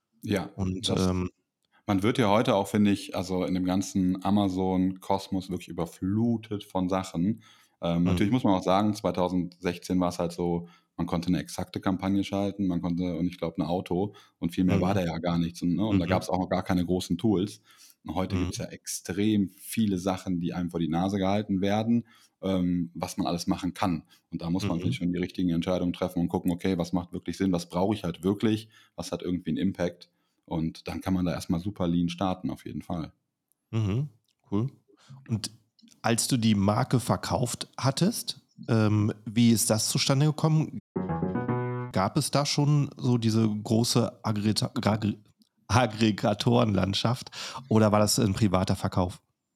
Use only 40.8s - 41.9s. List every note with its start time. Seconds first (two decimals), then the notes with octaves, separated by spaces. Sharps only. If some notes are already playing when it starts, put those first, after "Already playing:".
40.96 F#2 F#3
41.09 E2 E3
41.22 F#2 F#3
41.35 B2 B3
41.48 B2 B3